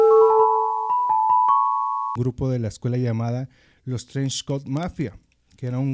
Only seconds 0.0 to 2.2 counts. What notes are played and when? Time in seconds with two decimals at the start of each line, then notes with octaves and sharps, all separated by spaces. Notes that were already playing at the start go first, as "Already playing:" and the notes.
Already playing: A4 G#5
0.11 C#6
0.21 B5
0.30 A5
0.39 B5
0.90 B5
1.09 A5
1.30 B5
1.49 C#6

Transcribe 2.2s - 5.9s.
grupo de la escuela llamada los Trench Coat Mafia, que era un